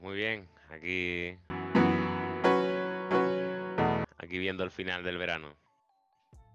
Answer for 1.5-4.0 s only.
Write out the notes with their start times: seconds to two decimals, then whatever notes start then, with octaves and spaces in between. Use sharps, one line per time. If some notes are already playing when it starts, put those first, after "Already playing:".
Already playing: F#2 E3 B3 F#4
1.75 F#2 E3 B3 F#4
2.44 F#3 C#4 F#4 B4
3.11 F#3 C#4 F#4 B4
3.78 E2 B2 A3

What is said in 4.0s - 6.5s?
aquí viendo el final del verano.